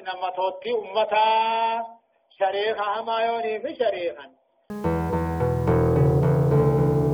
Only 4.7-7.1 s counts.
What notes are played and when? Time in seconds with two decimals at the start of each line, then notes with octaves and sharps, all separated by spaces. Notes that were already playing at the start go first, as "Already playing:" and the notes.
Already playing: G#3
4.84 E2
5.12 E2
5.40 B2
5.67 E1
5.96 C#3
6.23 E1
6.51 D2
6.78 E3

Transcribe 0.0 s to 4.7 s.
متوتي أمتا. شريخا هما يوني في شريخا